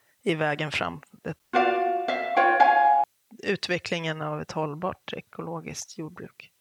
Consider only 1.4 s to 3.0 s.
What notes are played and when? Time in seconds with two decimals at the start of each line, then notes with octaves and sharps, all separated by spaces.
1.53 F4 F#4 D5 F5
2.08 E5 F5
2.36 F4 C#5 F5 G5
2.60 C#5 F5 G#5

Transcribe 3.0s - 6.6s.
Utvecklingen av ett hållbart ekologiskt jordbruk.